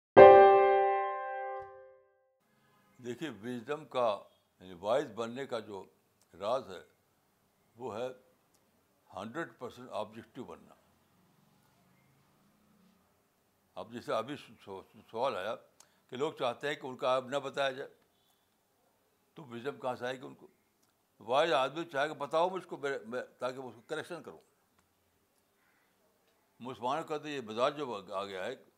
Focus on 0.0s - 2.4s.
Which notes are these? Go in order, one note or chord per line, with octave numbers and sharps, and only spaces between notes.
G4 C5 D5 G5